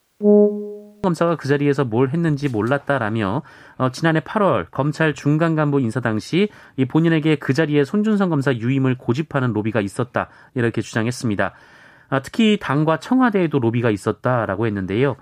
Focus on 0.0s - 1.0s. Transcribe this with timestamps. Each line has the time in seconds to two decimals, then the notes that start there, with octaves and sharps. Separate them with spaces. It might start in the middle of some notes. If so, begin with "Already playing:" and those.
0.23 G#3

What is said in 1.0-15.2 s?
검사가 그 자리에서 뭘 했는지 몰랐다라며 어, 지난해 8월 검찰 중간 간부 인사 당시 이 본인에게 그 자리에 손준성 검사 유임을 고집하는 로비가 있었다 이렇게 주장했습니다. 아, 특히 당과 청와대에도 로비가 있었다라고 했는데요.